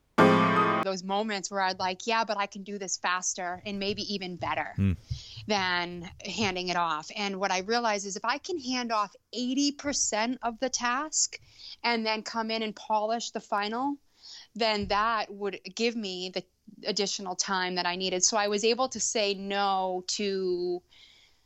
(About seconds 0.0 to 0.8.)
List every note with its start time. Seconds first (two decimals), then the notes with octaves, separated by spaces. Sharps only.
0.18 A2 F3 G#3 C4 D6
0.56 D#6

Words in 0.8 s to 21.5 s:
those moments where I'd like, yeah, but I can do this faster and maybe even better mm. than handing it off. And what I realized is if I can hand off 80% of the task and then come in and polish the final, then that would give me the additional time that I needed. So I was able to say no to